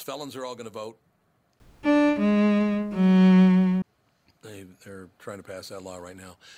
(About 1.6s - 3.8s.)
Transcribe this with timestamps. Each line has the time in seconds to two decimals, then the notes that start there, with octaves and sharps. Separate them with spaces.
1.85 D4
2.19 G#3
2.94 F#3